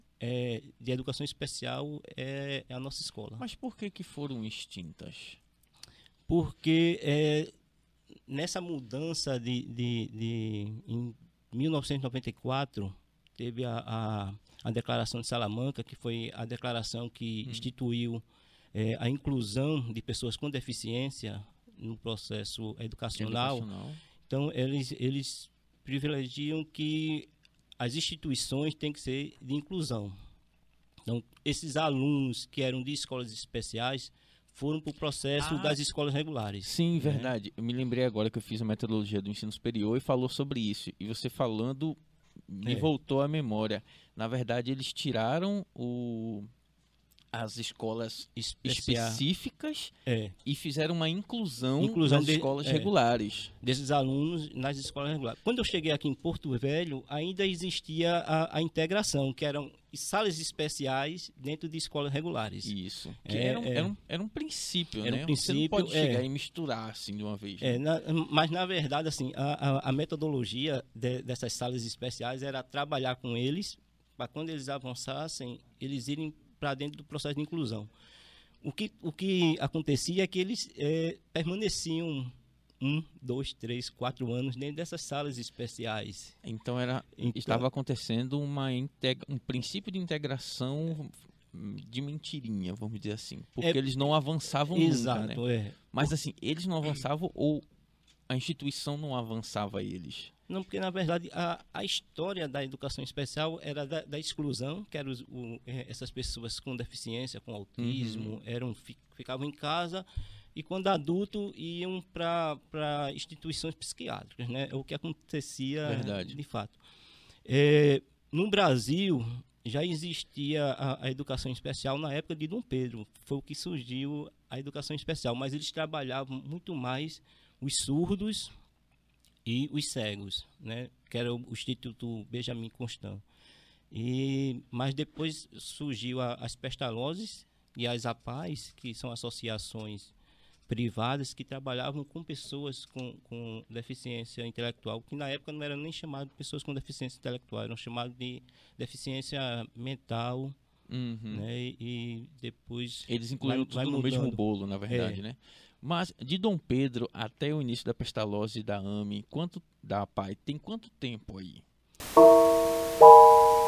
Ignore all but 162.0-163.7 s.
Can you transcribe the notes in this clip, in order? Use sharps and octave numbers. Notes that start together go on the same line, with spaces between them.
E4 A#4 E5 A#5 C#6
A#4 D#5 G#5 B5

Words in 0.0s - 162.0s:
é, de educação especial é, é a nossa escola. Mas por que que foram extintas? Porque é, nessa mudança de, de, de em 1994 teve a, a, a declaração de Salamanca que foi a declaração que instituiu é, a inclusão de pessoas com deficiência no processo educacional. Educacional. Então, eles, eles privilegiam que as instituições têm que ser de inclusão. Então, esses alunos que eram de escolas especiais foram para o processo Ah, das escolas regulares. Sim, verdade. Eu me lembrei agora que eu fiz a metodologia do ensino superior e falou sobre isso. E você falando me É. voltou à memória. Na verdade, eles tiraram o as escolas específicas É, e fizeram uma inclusão, Inclusão nas de- escolas é. regulares. desses alunos nas escolas regulares. Quando eu cheguei aqui em Porto Velho, ainda existia a, a integração, que eram salas especiais dentro de escolas regulares. Isso. Que É, era, um, é. era, um, era um princípio, Era um né? Você princípio, não pode é. chegar e misturar assim de uma vez. É, né? na- mas na verdade, assim, a, a- a metodologia de- dessas salas especiais era trabalhar com eles para quando eles avançassem, eles irem para dentro do processo de inclusão. O que, o que acontecia é que eles eh, permaneciam um, dois, três, quatro anos dentro dessas salas especiais. Então era Então- estava acontecendo uma integ- um princípio de integração de mentirinha, vamos dizer assim, porque É- eles não avançavam nunca, Exato, né? é. Mas assim, eles não avançavam ou a instituição não avançava eles? Não, porque na verdade a, a história da educação especial era da, da exclusão, que eram os- o- eh, essas pessoas com deficiência, com autismo, eram fi- ficavam em casa e quando adulto iam para instituições psiquiátricas, né? É o que acontecia Verdade. de fato. Eh, no Brasil já existia a, a educação especial na época de Dom Pedro, foi o que surgiu a educação especial, mas eles trabalhavam muito mais os surdos e os cegos, né? Que era o Instituto Benjamin Constant. E mas depois surgiu a- as pestalozes e as APAES, que são associações privadas que trabalhavam com pessoas com, com deficiência intelectual, que na época não eram nem chamadas de pessoas com deficiência intelectual, eram chamadas de deficiência mental, Uhum. né? E, e depois Eles incluíram Vai- tudo vai no mesmo bolo, na verdade, É. né? Mas de Dom Pedro até o início da pestalose e da AME, quanto da PAI, tem quanto tempo aí?